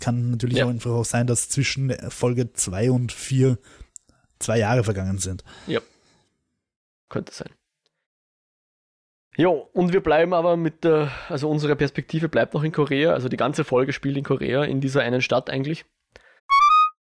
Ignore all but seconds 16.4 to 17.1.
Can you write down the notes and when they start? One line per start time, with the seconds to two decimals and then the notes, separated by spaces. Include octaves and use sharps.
16.51 C#6
16.60 D6
16.69 D#6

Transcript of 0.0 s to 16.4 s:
kann natürlich Ja. auch einfach auch sein, dass zwischen Folge zwei und vier zwei Jahre vergangen sind. Ja. Könnte sein. Jo, und wir bleiben aber mit der, also unsere Perspektive bleibt noch in Korea, also die ganze Folge spielt in Korea, in dieser einen Stadt eigentlich.